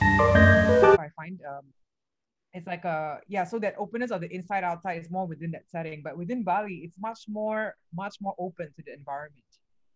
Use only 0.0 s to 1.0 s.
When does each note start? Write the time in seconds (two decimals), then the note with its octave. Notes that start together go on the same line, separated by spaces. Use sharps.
0.01 C#2 G2 A5 A#6
0.19 A#4 D5 C6 D6
0.35 F#2 A3 D#5 G6 G#6 A#6
0.54 D#5
0.69 B4
0.82 G4 G#4 A5 D6 F#6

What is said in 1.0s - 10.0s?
I find um, it's like a yeah so that openness of the inside outside is more within that setting but within bali it's much more much more open to the environment.